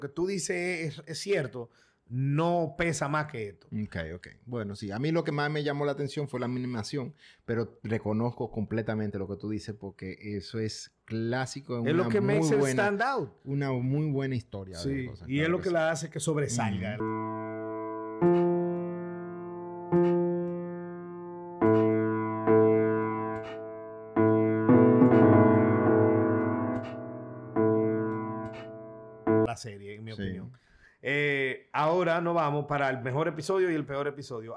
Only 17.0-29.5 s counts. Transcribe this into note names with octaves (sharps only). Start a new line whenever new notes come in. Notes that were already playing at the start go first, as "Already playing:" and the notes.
Already playing: A2
F3
F3
A2
A2
A2
B2
A2
B2
A2
G#2
A2
A2
A2
A2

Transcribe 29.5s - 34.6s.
la serie, en mi Sí. opinión. Eh, ahora nos vamos para el mejor episodio y el peor episodio.